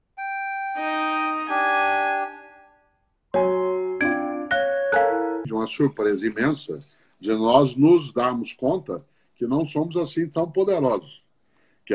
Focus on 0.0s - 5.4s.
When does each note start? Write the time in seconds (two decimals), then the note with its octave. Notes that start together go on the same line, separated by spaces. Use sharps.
0.18 G5
0.78 D#4 D#5
1.49 D4 G4 G#5
3.34 F#3 C#5 G#5 C6
4.01 C4 D4 F4 G#6 D7
4.51 C#5 F5 F#6 A#6 G7
4.92 A4 A#4 F5 G#5 F#6
5.10 E4